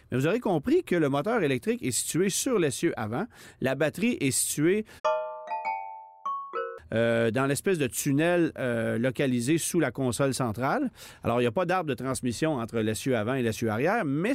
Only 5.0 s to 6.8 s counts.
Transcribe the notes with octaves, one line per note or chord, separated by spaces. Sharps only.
B4 D#5 A5 C6 D6
F5 A5
G5 A5
C#6
F#4 A#4 C5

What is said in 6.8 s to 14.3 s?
euh, dans l'espèce de tunnel euh, localisé sous la console centrale. Alors, il n'y a pas d'arbre de transmission entre l'essieu avant et l'essieu arrière, mais